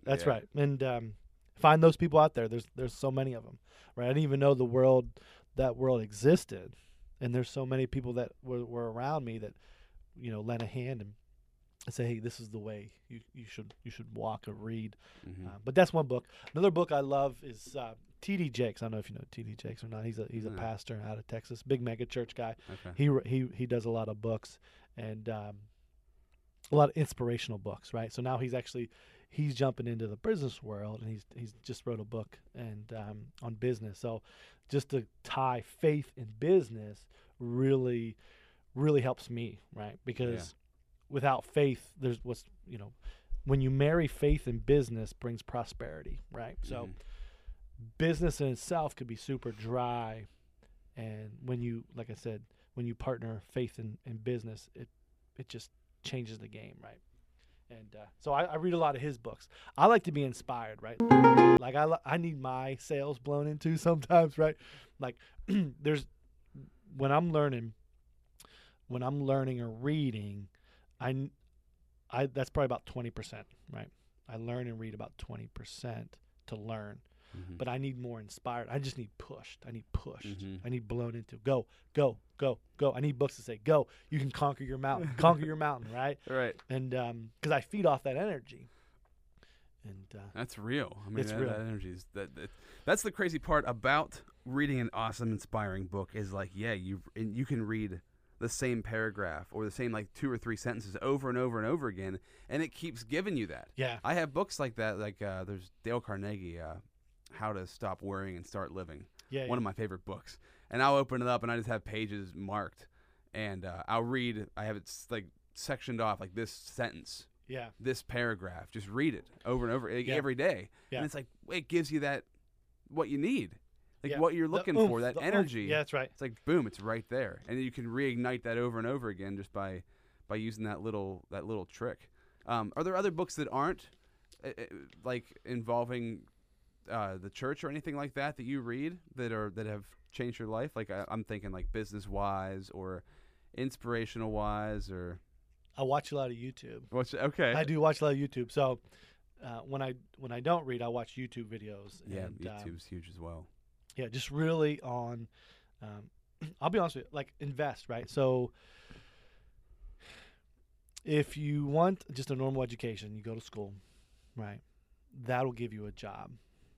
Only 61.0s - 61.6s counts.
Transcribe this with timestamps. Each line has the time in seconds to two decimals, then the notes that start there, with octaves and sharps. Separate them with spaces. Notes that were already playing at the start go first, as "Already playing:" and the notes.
Already playing: A#3
61.11 C3 G#4
61.24 A#4
61.37 F4 G#4